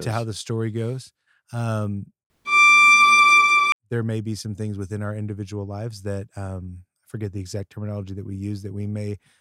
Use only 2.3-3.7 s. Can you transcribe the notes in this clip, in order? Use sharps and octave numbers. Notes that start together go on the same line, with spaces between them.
D6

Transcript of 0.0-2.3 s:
To how the story goes. Um,